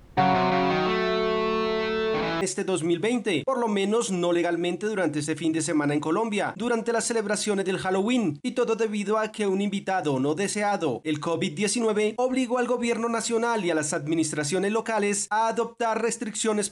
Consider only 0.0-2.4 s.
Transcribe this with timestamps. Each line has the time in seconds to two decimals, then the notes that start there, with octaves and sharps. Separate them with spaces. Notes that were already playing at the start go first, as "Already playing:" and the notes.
0.17 C#3 F#3 F#4
0.34 C3
0.51 C#3
0.69 D#3
0.86 A3
2.14 D#3
2.22 E3